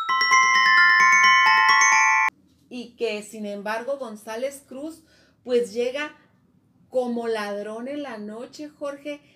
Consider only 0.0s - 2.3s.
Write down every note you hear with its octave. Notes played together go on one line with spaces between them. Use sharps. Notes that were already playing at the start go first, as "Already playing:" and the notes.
Already playing: E6
C6 B6
B6
C6 C7
B6
C6 A#6
A6
F6 A6
A#6
C6 C#7
C#7
C6 B6
A5 A#6
A#6
C#6 B6
C#7
A5 D7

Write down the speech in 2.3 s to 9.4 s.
y que sin embargo González Cruz pues llega como ladrón en la noche, Jorge,